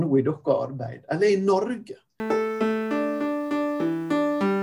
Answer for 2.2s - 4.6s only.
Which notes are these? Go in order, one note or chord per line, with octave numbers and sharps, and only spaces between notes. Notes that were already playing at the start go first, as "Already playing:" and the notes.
Already playing: A3
A4
A3
D4
D4
D4
E3
D4
G3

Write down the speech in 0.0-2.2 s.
nå i deres arbeid, eller i Norge,